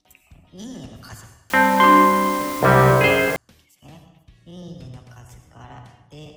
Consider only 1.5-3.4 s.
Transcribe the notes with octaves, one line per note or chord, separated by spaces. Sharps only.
G3 C4 A5 G6
D4 F#4 C6
C2 C3 F#3 G3
F#2 G#4 C5